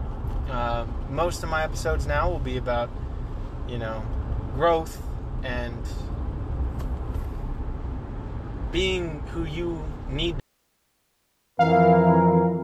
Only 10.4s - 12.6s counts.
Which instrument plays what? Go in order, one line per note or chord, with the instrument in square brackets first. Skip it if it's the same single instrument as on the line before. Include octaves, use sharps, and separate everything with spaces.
[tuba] F2 [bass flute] E3 [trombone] A#4 [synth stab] F5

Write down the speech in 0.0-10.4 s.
Uh, most of my episodes now will be about, you know, growth and being who you need